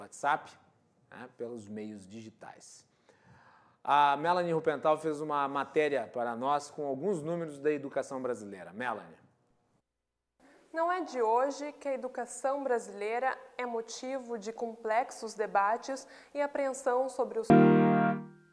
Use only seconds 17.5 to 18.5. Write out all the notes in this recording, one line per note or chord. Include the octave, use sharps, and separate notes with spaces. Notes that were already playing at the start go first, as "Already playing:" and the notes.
Already playing: D#3 G3 A#3 F4 A#4